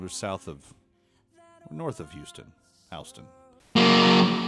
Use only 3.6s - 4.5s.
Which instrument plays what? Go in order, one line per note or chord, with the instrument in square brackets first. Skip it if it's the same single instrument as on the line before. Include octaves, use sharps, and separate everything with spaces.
[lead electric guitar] F#3 A#3